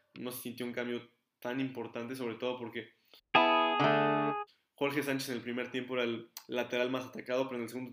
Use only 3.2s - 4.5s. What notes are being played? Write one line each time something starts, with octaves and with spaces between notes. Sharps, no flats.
B3 E4 G#4 A5 D#6
D3 A3